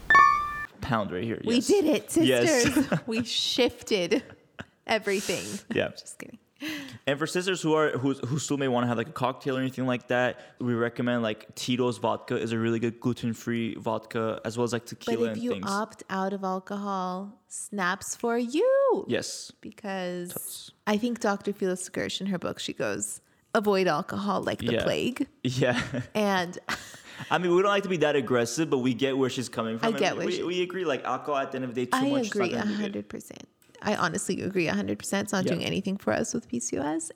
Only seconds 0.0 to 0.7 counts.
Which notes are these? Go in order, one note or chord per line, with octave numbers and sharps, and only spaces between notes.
C#6 D6 A6